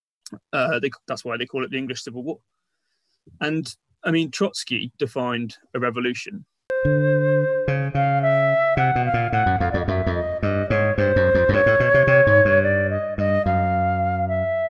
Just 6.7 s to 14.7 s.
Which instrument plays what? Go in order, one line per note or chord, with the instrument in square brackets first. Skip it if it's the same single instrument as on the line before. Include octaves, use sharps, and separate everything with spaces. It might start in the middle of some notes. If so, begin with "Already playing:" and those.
Already playing: [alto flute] C5
[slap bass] D3
C#3
[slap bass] C#3 [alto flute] F5
[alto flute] E5
[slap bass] C3 [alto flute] F#5
[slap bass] B2
[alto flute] F5
[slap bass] A#2
[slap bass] A2 [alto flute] F#5
[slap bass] F#2
[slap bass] F2 [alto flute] F5
[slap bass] F2 [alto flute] D5
[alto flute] D#5
[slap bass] F#2 [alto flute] E5
[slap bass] F2
[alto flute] D#5
[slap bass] G2 [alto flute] D#5
[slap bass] G#2 [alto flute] C#5
[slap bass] G2 [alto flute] C5
[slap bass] F#2
F2
F#2
[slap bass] G2 [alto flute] C#5
[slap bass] A2
B2
C3
C3
G#2
G2
[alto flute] D5
D#5
[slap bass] G2 [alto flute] D#5
[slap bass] F#2 [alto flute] F5
[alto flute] E5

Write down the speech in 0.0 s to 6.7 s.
Uh, they, that's why they call it the English Civil War. And I mean, Trotsky defined a revolution